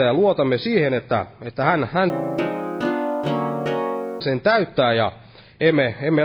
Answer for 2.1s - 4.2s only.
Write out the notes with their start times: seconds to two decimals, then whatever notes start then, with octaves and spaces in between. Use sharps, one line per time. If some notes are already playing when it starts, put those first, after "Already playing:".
Already playing: C#3 E3 G3 C4
2.38 F3 G#3 C4 D#4
2.80 B3 D4 F4
3.23 D3 F#3 A#3 C#4
3.66 C#4 F#4 A#4 D#5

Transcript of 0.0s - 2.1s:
ja luotamme siihen, että, että hän, hän